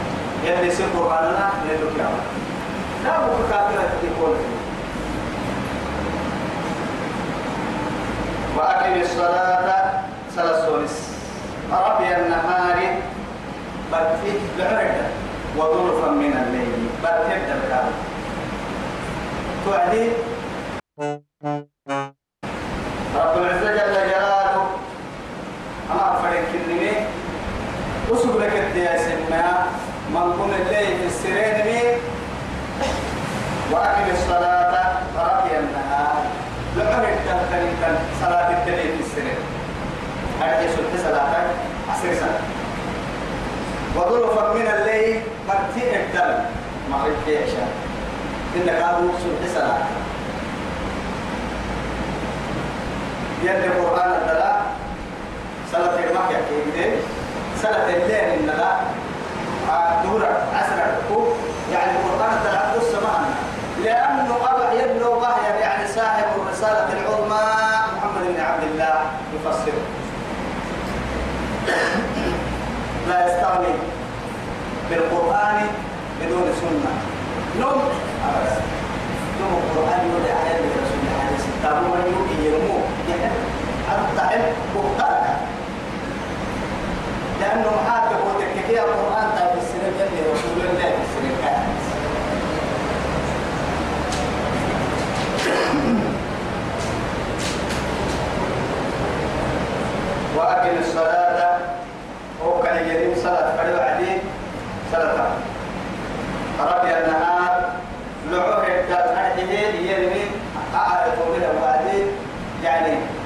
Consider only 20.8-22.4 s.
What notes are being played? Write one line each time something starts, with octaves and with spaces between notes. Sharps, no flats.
D3
D3
C#3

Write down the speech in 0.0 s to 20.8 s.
يلي سين قرآننا يلو كياما لا بكر كافرة تقول وأقم الصلاة سلسولس ربي النهار برتي بعرض وظلفا من الليل. برتي الدركان توعدي.